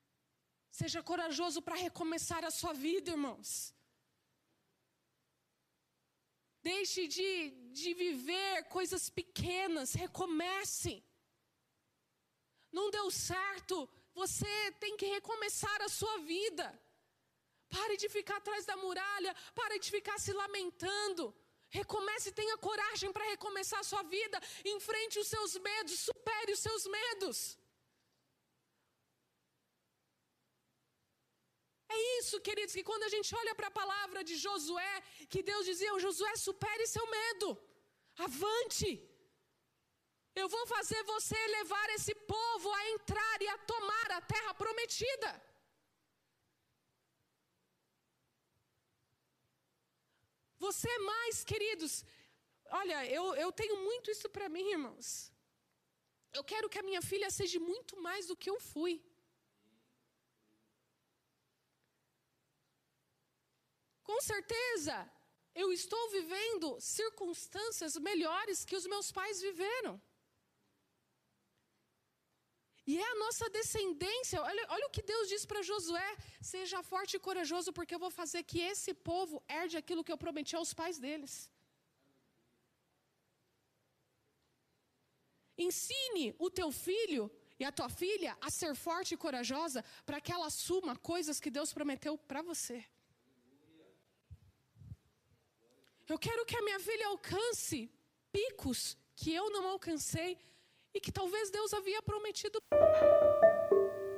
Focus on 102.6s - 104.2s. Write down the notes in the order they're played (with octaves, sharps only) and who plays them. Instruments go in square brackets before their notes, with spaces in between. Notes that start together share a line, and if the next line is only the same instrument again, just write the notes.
[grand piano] D5
[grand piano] D#5 [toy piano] E5
[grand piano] D5
[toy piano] E5
[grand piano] D5
[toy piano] E5
G4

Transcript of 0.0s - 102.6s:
Seja corajoso para recomeçar a sua vida, irmãos. Deixe de, de viver coisas pequenas, recomece não deu certo, você tem que recomeçar a sua vida. Pare de ficar atrás da muralha, pare de ficar se lamentando. Recomece, tenha coragem para recomeçar a sua vida. Enfrente os seus medos, supere os seus medos. É isso, queridos, que quando a gente olha para a palavra de Josué, que Deus dizia: Josué, supere seu medo, avante. Eu vou fazer você levar esse povo a entrar e a tomar a terra prometida. Você mais, queridos, olha, eu, eu tenho muito isso para mim, irmãos. Eu quero que a minha filha seja muito mais do que eu fui. Com certeza, eu estou vivendo circunstâncias melhores que os meus pais viveram. E é a nossa descendência. Olha, olha o que Deus diz para Josué: seja forte e corajoso, porque eu vou fazer que esse povo herde aquilo que eu prometi aos pais deles. Ensine o teu filho e a tua filha a ser forte e corajosa para que ela assuma coisas que Deus prometeu para você. Eu quero que a minha filha alcance picos que eu não alcancei e que talvez Deus havia prometido